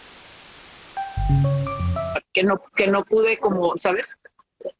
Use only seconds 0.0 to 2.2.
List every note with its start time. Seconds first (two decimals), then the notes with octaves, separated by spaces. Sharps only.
0.97 G5
1.17 G1
1.29 C#3
1.44 C#5
1.67 D6
1.80 F2
1.96 E5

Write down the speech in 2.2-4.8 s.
que no, que no pude como, ¿sabes?